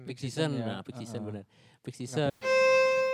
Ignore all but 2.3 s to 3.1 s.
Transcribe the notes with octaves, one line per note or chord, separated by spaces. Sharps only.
C5